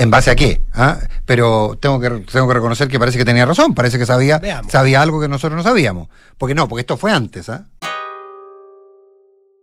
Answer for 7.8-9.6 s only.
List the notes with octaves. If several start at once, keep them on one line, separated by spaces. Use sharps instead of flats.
G4 G#4 B4 C#5 D#5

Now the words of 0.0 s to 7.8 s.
¿En base a qué? ¿Ah? Pero tengo que, tengo que reconocer que parece que tenía razón, parece que sabía, Veamos. sabía algo que nosotros no sabíamos. Porque no, porque esto fue antes, ¿ah?